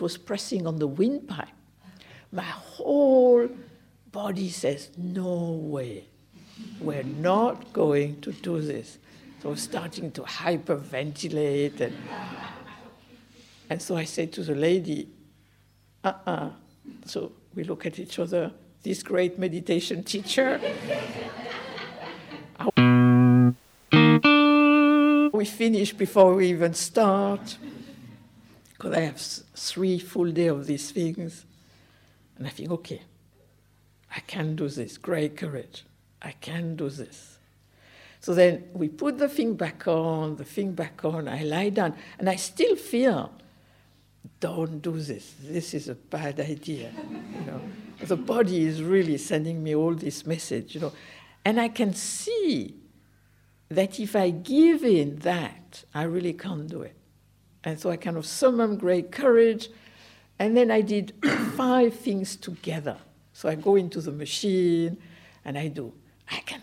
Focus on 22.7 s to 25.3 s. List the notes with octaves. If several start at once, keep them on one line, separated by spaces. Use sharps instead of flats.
B2
D#3 A#3
D4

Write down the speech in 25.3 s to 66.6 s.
we finished before we even start? Because I have three full days of these things. And I think, okay, I can do this. Great courage. I can do this. So then we put the thing back on, the thing back on, I lie down, and I still feel, don't do this. This is a bad idea. You know, the body is really sending me all this message, you know. And I can see that if I give in that, I really can't do it. And so I kind of summon great courage, and then I did five things together. So I go into the machine and I do, I can